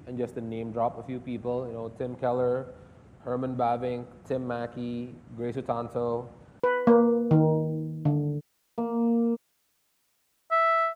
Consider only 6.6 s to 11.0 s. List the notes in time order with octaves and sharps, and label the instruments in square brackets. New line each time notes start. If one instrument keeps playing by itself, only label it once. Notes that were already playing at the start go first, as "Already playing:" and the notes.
[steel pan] B4
A#3
D#3
D3
[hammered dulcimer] A#3
[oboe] E5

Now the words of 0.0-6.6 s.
And just to name drop a few people, you know, Tim Keller, Herman Bavinck, Tim Mackie, Grace Utanto,